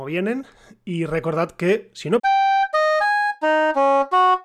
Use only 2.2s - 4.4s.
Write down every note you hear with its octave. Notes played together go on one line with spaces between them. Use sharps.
G5
D#5
G#5
D#4
C#4
F#4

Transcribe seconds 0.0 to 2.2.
vienen. Y recordad que si no